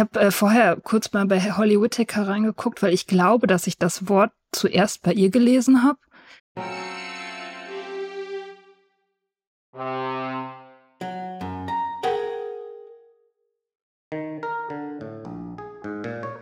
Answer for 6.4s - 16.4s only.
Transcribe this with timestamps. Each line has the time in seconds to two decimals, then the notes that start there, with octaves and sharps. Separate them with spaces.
6.57 F#3 A3 C4 C#4 F4 G5 E6 C#7
7.65 G4
9.75 C3
11.01 F#3
11.41 F#2
11.68 A#5
12.03 G#4 A#4 F#5 G5
14.12 D#3
14.43 A#4
14.70 D3
15.01 A2
15.25 A#1
15.58 G#4
15.84 G#2
16.04 A#2
16.23 C#5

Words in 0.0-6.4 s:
habe äh, vorher kurz mal bei Holly Whittaker reingeguckt, weil ich glaube, dass ich das Wort zuerst bei ihr gelesen habe.